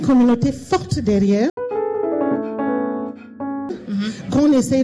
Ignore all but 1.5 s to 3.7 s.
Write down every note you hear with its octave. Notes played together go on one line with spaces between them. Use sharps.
B4
G#4
A4
G#4
E4
D4
C#4
A3
C#4
B3
C#4